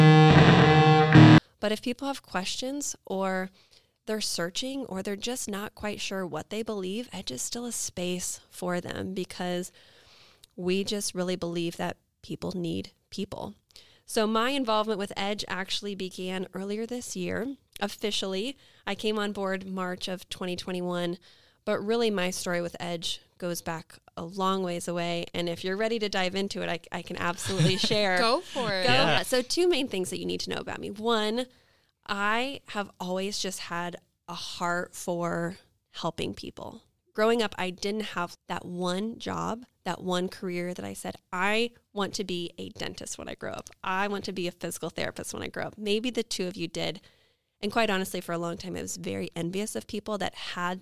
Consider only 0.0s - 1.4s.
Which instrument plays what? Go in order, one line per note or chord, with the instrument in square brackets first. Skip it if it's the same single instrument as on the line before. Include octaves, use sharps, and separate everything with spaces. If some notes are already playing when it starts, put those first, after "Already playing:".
Already playing: [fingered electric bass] D#3
F1 F2 D3
A#2 D#3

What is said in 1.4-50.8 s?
But if people have questions or they're searching or they're just not quite sure what they believe, Edge is still a space for them because we just really believe that people need people. So my involvement with Edge actually began earlier this year. Officially, I came on board March of 2021, but really my story with Edge goes back a long ways away. And if you're ready to dive into it, I, I can absolutely share. Go for it. Go. Yeah. So, two main things that you need to know about me. One, I have always just had a heart for helping people. Growing up, I didn't have that one job, that one career that I said, I want to be a dentist when I grow up. I want to be a physical therapist when I grow up. Maybe the two of you did. And quite honestly, for a long time, I was very envious of people that had